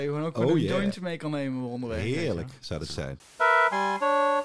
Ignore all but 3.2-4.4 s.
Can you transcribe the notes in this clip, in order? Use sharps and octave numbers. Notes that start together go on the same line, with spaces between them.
A#4 B4 E5
G3 G#5 C6
D4 C#5